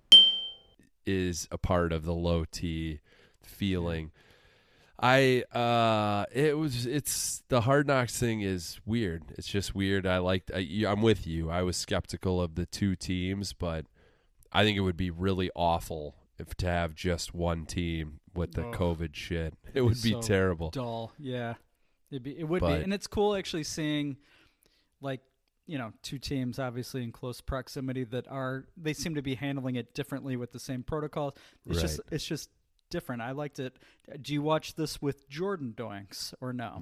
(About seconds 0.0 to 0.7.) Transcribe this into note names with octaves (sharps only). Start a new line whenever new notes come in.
G7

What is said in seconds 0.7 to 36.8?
is a part of the low t feeling I uh it was it's the hard knocks thing is weird. It's just weird. I liked I, I'm with you. I was skeptical of the two teams, but I think it would be really awful if to have just one team with the Ugh. COVID shit. It would be so terrible. Dull, yeah. It'd be, it would But- be, and it's cool actually seeing, like you know, two teams obviously in close proximity that are they seem to be handling it differently with the same protocols. It's just it's just different. I liked it. Do you watch this with Jordan Doinks or no?